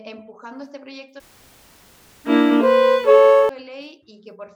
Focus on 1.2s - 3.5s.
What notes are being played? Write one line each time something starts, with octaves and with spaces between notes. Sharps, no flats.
A#3 D4 E4
B4 C5
A4 C#5